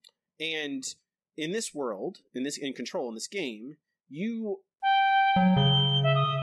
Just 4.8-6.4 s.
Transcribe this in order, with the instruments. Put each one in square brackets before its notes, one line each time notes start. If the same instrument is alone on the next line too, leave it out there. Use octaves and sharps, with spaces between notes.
[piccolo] G5
[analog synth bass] F#3
[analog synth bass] C#3 [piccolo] G7
[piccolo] E5
D#6